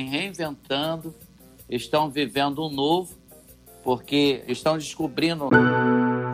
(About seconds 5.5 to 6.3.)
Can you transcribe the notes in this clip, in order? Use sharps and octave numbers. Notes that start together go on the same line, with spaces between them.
B2 A4 F#6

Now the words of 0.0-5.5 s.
reinventando, estão vivendo um novo, porque estão descobrindo